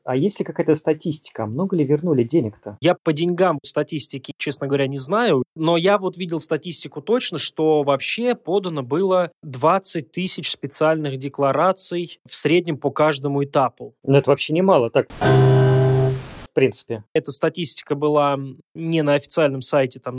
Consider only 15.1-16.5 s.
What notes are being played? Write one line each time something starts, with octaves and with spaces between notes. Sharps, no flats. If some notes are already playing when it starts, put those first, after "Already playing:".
G#2 C3 E3 D#4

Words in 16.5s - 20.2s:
в принципе. Эта статистика была не на официальном сайте там